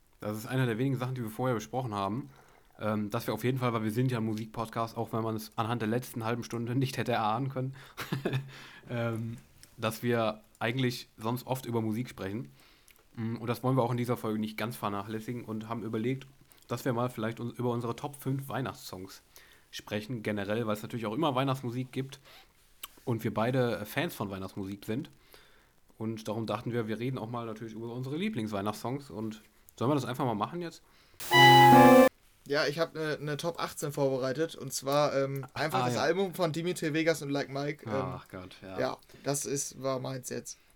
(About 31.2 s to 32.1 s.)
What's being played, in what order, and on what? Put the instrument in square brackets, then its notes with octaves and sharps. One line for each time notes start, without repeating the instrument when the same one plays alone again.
[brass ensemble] C3 F4 G#5 [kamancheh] B5
[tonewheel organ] B3 C4 [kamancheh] C5 D5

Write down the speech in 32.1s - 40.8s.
Ja, ich habe eine ne Top 18 vorbereitet und zwar ähm, einfach ah, das ja. Album von Dimitri Vegas und Like Mike. Ähm, Ach Gott, ja. Ja, das ist, war meins jetzt.